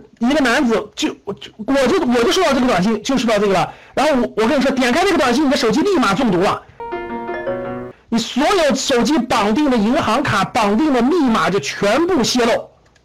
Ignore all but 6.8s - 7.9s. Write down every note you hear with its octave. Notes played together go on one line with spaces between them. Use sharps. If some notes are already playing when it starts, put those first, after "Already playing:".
Already playing: A#4
F4
A#3
F4
D#5
B2 C#5
B2